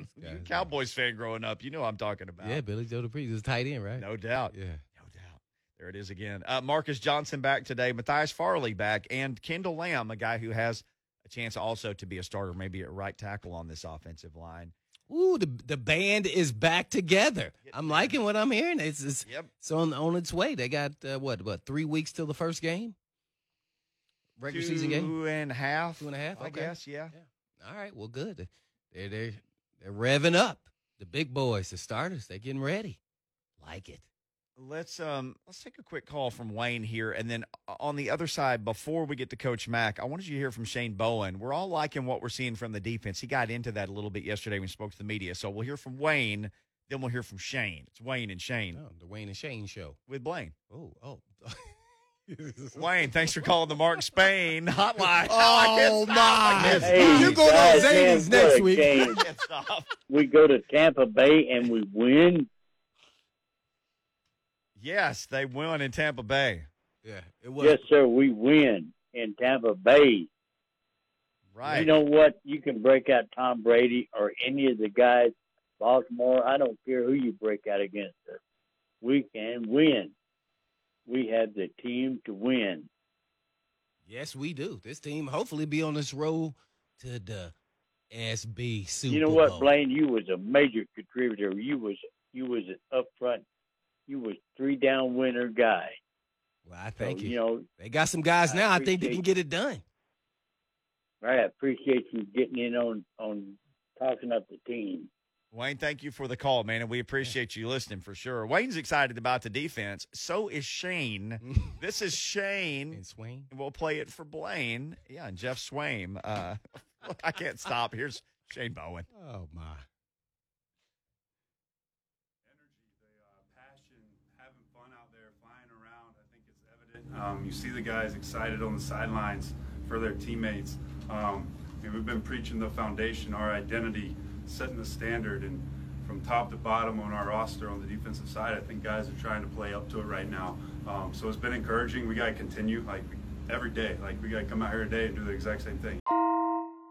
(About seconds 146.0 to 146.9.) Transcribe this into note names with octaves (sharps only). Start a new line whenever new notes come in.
E4 F5 A#5 C6